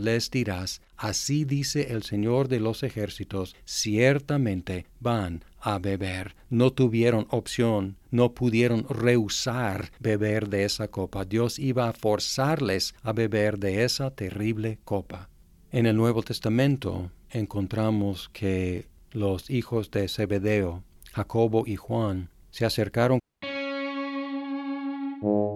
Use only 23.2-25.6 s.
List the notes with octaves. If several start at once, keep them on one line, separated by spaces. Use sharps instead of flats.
C#4
G#2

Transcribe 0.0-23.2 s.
les dirás, así dice el Señor de los ejércitos, ciertamente van a beber. No tuvieron opción, no pudieron rehusar beber de esa copa. Dios iba a forzarles a beber de esa terrible copa. En el Nuevo Testamento encontramos que los hijos de Zebedeo, Jacobo y Juan, se acercaron